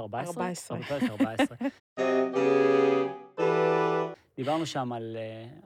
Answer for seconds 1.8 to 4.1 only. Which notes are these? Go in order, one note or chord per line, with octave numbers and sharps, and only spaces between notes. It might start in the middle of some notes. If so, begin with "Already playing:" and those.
C3 F#3 D#5
C#3 F#3 B3 G4 G#4
E3 F#4 G4 A4 B4 D5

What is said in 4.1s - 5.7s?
דיברנו שם על אה,